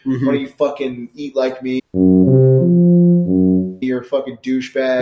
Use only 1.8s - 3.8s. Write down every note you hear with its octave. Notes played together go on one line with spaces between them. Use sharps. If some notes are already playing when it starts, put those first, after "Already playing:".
F#2
C3
F3
F#2